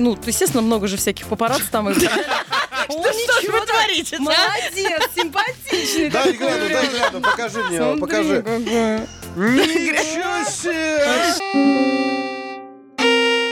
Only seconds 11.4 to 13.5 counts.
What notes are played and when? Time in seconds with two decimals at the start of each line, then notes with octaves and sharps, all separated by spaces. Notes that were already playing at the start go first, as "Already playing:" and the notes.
Already playing: G4
11.54 C#4
11.64 C#4
11.75 C4
12.98 C4 A#4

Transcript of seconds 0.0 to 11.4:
Ну, естественно, много же всяких папарацци там. Что что ж вы творите, да? Молодец, симпатичный. Дай гляну, дай гляну, покажи мне его, покажи. Ничего себе!